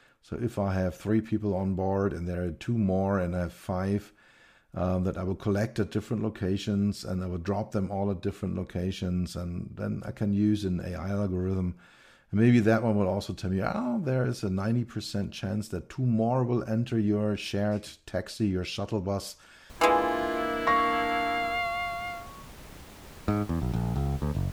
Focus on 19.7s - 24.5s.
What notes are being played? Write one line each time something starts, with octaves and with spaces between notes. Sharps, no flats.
E3 G#3 A#3 D4 E4 F4
F5 C#6 A#6
G#2
E2
B1
A#1
C#2
D2
F#1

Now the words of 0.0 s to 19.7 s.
So if I have three people on board and there are two more and I have five, um, that I will collect at different locations and I will drop them all at different locations and then I can use an AI algorithm and maybe that one will also tell me, oh, there is a 90% chance that two more will enter your shared taxi, your shuttle bus.